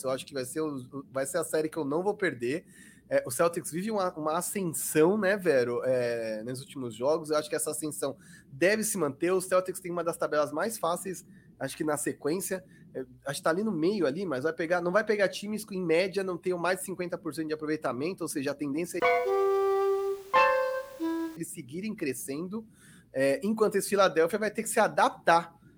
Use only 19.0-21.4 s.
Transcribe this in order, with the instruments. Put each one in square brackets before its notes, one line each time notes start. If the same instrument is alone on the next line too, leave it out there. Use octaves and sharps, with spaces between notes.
[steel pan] B4 C#6 [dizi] F5
[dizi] G4
[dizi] C5 [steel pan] C#5 A5 C6
[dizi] E4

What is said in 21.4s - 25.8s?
eles seguirem crescendo. É, enquanto esse Philadelphia vai ter que se adaptar,